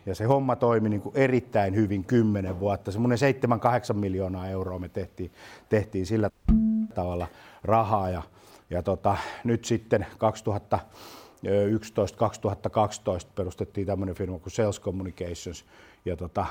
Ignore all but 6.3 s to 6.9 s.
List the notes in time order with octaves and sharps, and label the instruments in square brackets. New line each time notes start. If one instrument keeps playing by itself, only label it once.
[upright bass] A3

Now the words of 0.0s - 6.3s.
Ja se homma toimi niin kuin erittäin hyvin kymmenen vuotta. Semmoinen 7-8 miljoonaa euroa me tehtiin, tehtiin sillä